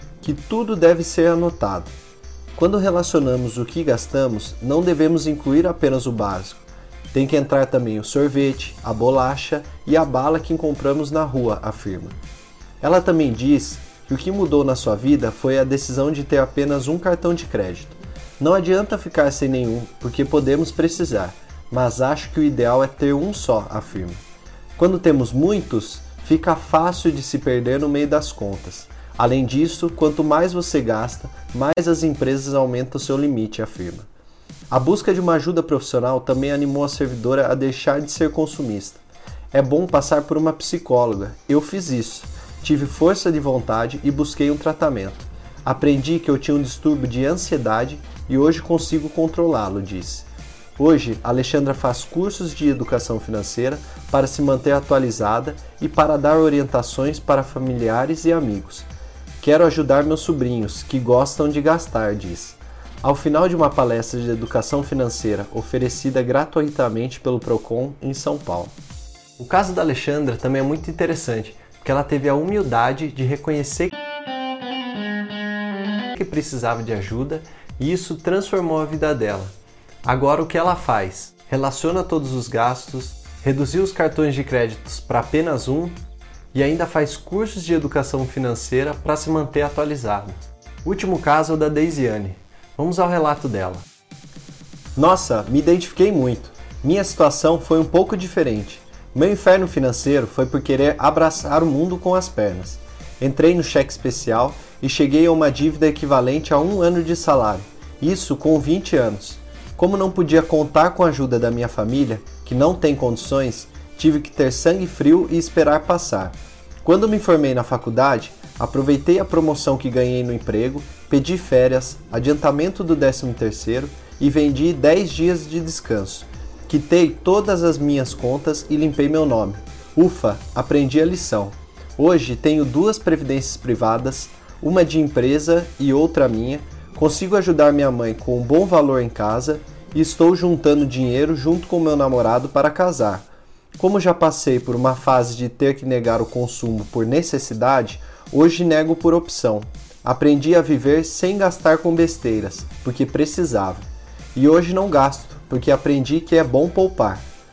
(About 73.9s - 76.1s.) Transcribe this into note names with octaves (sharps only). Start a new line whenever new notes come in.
D4
C4
B3
C4
B3
G#3
G#3
G3
G#3
B3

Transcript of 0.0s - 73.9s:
que tudo deve ser anotado. Quando relacionamos o que gastamos, não devemos incluir apenas o básico. Tem que entrar também o sorvete, a bolacha e a bala que compramos na rua, afirma. Ela também diz que o que mudou na sua vida foi a decisão de ter apenas um cartão de crédito. Não adianta ficar sem nenhum, porque podemos precisar, mas acho que o ideal é ter um só, afirma. Quando temos muitos, fica fácil de se perder no meio das contas. Além disso, quanto mais você gasta, mais as empresas aumentam seu limite, afirma. A busca de uma ajuda profissional também animou a servidora a deixar de ser consumista. É bom passar por uma psicóloga. Eu fiz isso. Tive força de vontade e busquei um tratamento. Aprendi que eu tinha um distúrbio de ansiedade e hoje consigo controlá-lo, disse. Hoje, Alexandra faz cursos de educação financeira para se manter atualizada e para dar orientações para familiares e amigos. Quero ajudar meus sobrinhos, que gostam de gastar, diz. Ao final de uma palestra de educação financeira oferecida gratuitamente pelo Procon em São Paulo. O caso da Alexandra também é muito interessante, porque ela teve a humildade de reconhecer